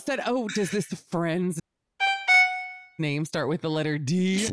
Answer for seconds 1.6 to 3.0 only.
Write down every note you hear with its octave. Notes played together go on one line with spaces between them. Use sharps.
G5
F#5